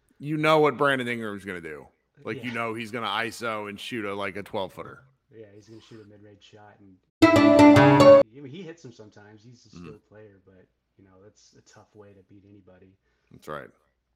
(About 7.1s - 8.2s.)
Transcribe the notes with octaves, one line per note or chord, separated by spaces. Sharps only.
E4
D4
D4
C#3
C#5